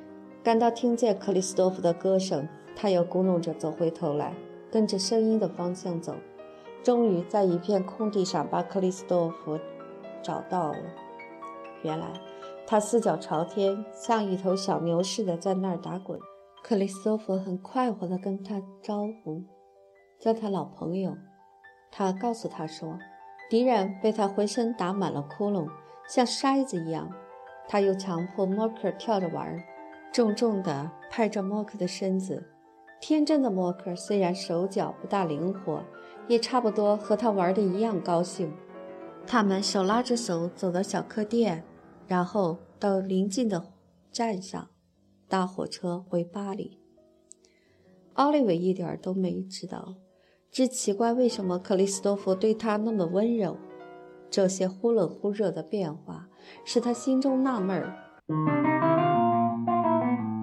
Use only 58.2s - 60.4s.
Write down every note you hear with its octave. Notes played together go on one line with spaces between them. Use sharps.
D#3
C3 D4
C3 D#4
D#3 E4
C3 F4
A#2
A#2
A#2
A#2 F4
A#2 E4
A#2 B3
A2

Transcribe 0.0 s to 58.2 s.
感到听见克里斯多夫的歌声，他又咕哝着走回头来，跟着声音的方向走。终于在一片空地上把克里斯多夫找到了。原来他四脚朝天，像一头小牛似的在那儿打滚。克里斯多夫很快活地跟他招呼，叫他老朋友。他告诉他说，敌人被他浑身打满了窟窿，像筛子一样。他又强迫默克跳着玩儿，重重地拍着默克的身子。天真的默克虽然手脚不大灵活，也差不多和他玩的一样高兴。他们手拉着手走到小客店，然后到邻近的站上搭火车回巴黎。奥利维一点都没知道，只奇怪为什么克里斯多夫对他那么温柔。这些忽冷忽热的变化使他心中纳闷儿。